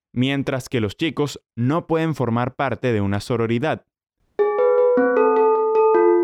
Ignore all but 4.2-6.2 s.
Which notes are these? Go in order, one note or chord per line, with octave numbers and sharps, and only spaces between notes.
G#4
B4
B4
C4
A4
A4
A4
A4
F4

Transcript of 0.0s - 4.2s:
mientras que los chicos no pueden formar parte de una sororidad.